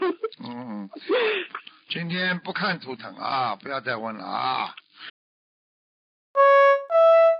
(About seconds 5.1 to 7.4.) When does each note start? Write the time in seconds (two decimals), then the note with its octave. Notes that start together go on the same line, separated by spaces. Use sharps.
6.37 C#5
6.91 E5